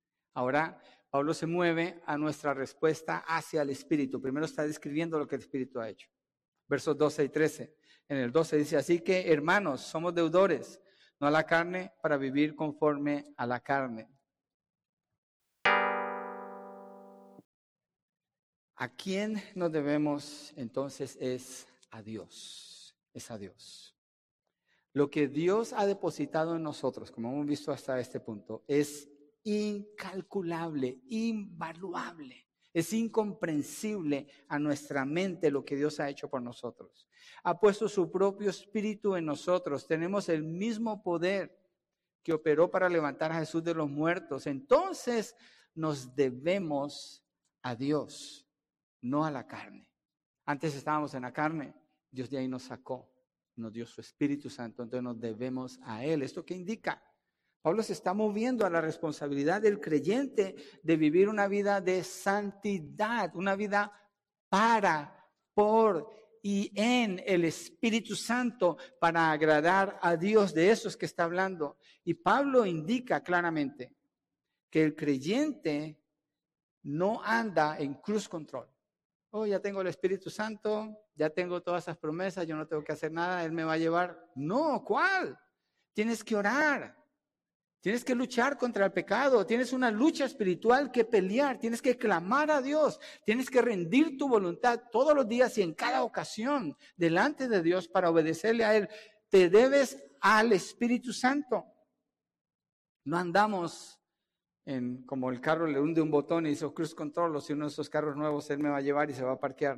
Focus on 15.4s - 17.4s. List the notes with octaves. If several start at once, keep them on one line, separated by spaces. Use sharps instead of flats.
G3 B3 G#4 A#4